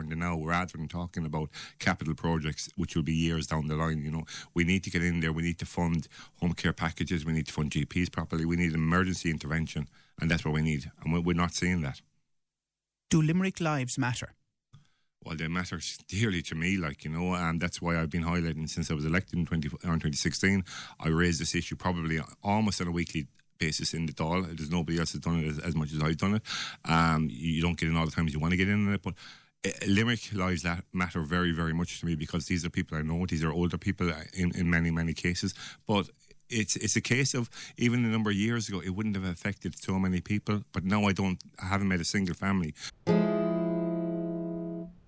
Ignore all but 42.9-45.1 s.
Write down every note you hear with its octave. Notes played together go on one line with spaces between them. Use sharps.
F3 G#3 E4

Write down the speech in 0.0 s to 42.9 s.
and the now rather than talking about capital projects which will be years down the line you know we need to get in there we need to fund home care packages we need to fund GPs properly we need emergency intervention and that's what we need and we're not seeing that Do Limerick lives matter? well, they matter dearly to me, like, you know, and that's why I've been highlighting since I was elected in 20, uh, 2016. I raised this issue probably almost on a weekly basis in the Dáil. There's nobody else has done it as, as much as I've done it. Um, you, don't get in all the time as you want to get in it, but uh, Limerick lives that matter very, very much to me because these are people I know. These are older people in, in many, many cases. But it's it's a case of even a number of years ago it wouldn't have affected so many people but now I don't I haven't met a single family